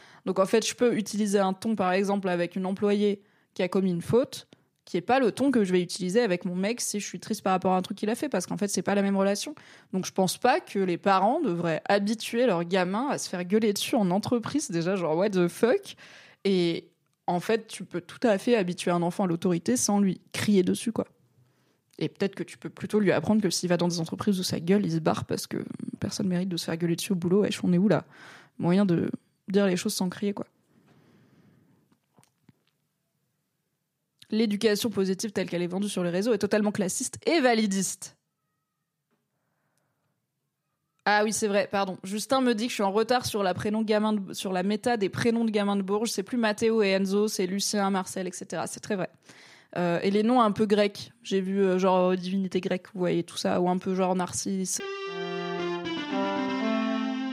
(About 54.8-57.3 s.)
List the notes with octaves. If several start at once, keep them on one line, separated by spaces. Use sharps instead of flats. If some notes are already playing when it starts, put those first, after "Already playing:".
Already playing: G4
F3
F4
E4
D4
G3 C4
D4
C4
C4
A3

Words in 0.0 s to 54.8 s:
Donc en fait, je peux utiliser un ton, par exemple, avec une employée qui a commis une faute, qui est pas le ton que je vais utiliser avec mon mec si je suis triste par rapport à un truc qu'il a fait, parce qu'en fait, c'est pas la même relation. Donc je pense pas que les parents devraient habituer leurs gamins à se faire gueuler dessus en entreprise, déjà, genre, what the fuck? Et, en fait, tu peux tout à fait habituer un enfant à l'autorité sans lui crier dessus, quoi. Et peut-être que tu peux plutôt lui apprendre que s'il va dans des entreprises où ça gueule, il se barre parce que personne mérite de se faire gueuler dessus au boulot. Et on est où là? Moyen de dire les choses sans crier, quoi. L'éducation positive telle qu'elle est vendue sur les réseaux est totalement classiste et validiste. Ah oui, c'est vrai, pardon. Justin me dit que je suis en retard sur la prénom gamin sur la méta des prénoms de gamins de Bourges. C'est plus Mathéo et Enzo, c'est Lucien, Marcel, etc. C'est très vrai. Euh, et les noms un peu grecs. J'ai vu euh, genre divinité grecque, vous voyez tout ça, ou un peu genre Narcisse,